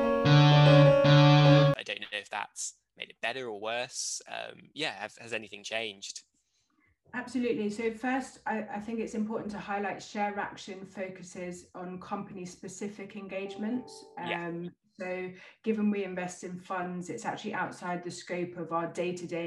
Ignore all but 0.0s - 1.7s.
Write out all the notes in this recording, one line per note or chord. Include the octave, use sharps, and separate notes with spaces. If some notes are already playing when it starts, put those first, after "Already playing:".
Already playing: A#3 C#4
D3
D4
C#4
C#4
D3
C#4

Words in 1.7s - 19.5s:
I don't know if that's made it better or worse. Um, yeah, have, has anything changed? Absolutely. So first, I, I, think it's important to highlight ShareAction focuses on company-specific engagements. Yeah. Um, so given we invest in funds, it's actually outside the scope of our day-to-day